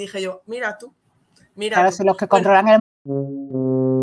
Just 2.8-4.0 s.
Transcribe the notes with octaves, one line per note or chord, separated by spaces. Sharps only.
C#3
C3